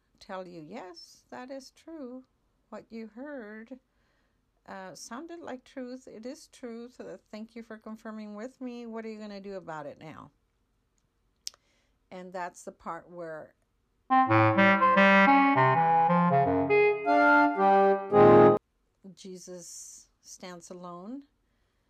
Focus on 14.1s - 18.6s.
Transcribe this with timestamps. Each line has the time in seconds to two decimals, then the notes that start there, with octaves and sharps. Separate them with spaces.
14.11 C4
14.29 A2
14.57 G3
14.81 C5
14.97 G3
15.27 C#4
15.56 C3
15.75 E3
16.09 F3
16.31 C#3
16.46 F#2
16.70 G#4
17.07 D4 F5
17.57 G3 G4
18.12 A#2 D#3 G#3 C4 G#4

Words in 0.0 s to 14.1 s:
tell you yes that is true. What you heard uh, sounded like truth. It is truth uh, thank you for confirming with me. What are you going to do about it now? And that's the part where